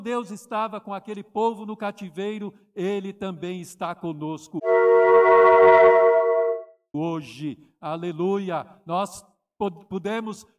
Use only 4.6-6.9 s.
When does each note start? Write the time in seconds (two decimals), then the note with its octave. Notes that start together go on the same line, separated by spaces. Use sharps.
4.62 F#4 A#4 E5